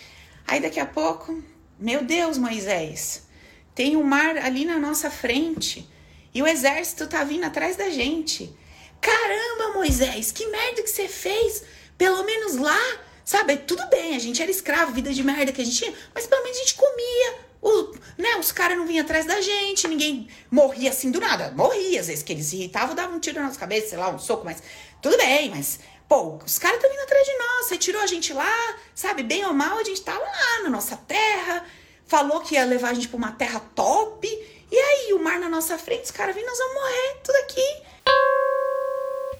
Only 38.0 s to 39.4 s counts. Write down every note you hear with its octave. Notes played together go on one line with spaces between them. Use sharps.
C5 C#5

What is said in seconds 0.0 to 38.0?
Aí daqui a pouco, meu Deus, Moisés, tem um mar ali na nossa frente. E o exército tá vindo atrás da gente. Caramba, Moisés, que merda que você fez? Pelo menos lá, sabe? Tudo bem, a gente era escravo, vida de merda que a gente tinha, mas pelo menos a gente comia. O, né, os caras não vinham atrás da gente, ninguém morria assim do nada. Morria, às vezes que eles se irritavam, davam um tiro na nossa cabeça, sei lá, um soco, mas tudo bem, mas Pô, os caras estão vindo atrás de nós. Você tirou a gente lá, sabe? Bem ou mal, a gente tava lá na nossa terra. Falou que ia levar a gente pra uma terra top. E aí, o mar na nossa frente, os caras vêm, nós vamos morrer, tudo aqui,